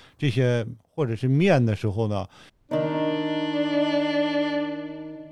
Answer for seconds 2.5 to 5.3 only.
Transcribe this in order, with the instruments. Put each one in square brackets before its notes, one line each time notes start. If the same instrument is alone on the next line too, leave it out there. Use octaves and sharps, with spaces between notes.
[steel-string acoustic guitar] D#3 D#4 [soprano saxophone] D4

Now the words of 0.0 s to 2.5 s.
这些，或者是面的时候呢，